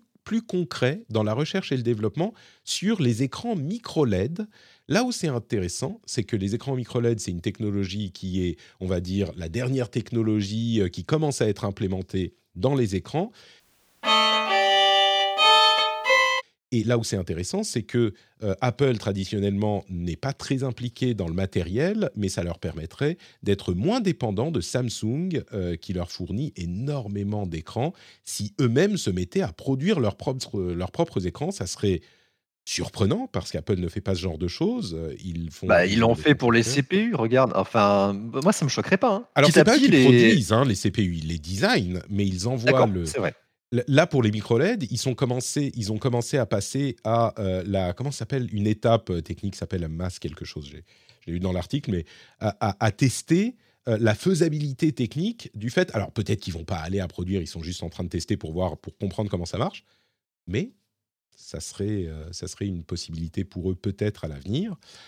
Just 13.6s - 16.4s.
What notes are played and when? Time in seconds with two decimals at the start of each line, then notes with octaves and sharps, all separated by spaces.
14.04 A3 D#5
14.46 G4 D5
15.38 A4 D#5
16.05 C5 B5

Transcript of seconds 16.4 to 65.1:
et là où c'est intéressant, c'est que euh, Apple, traditionnellement, n'est pas très impliqué dans le matériel, mais ça leur permettrait d'être moins dépendants de Samsung, euh, qui leur fournit énormément d'écrans. Si eux-mêmes se mettaient à produire leurs propres, leurs propres écrans, ça serait surprenant parce qu'Apple ne fait pas ce genre de choses. Euh, Ils font. Bah, ils l'ont fait pour les. CPU, regarde. Enfin, moi, ça me choquerait pas. hein. Alors, c'est pas eux petit, qui les- produisent hein, les CPU, ils les designent, mais ils envoient le. c'est vrai. Là, pour les micro-LED, ils, sont commencé, ils ont commencé à passer à euh, la. Comment s'appelle Une étape euh, technique s'appelle masse quelque chose. J'ai lu dans l'article, mais à, tester euh, la faisabilité technique du fait. Alors, peut-être qu'ils vont pas aller à produire, ils sont juste en train de tester pour voir, pour comprendre comment ça marche, mais ça serait, ça serait une possibilité pour eux peut-être à l'avenir.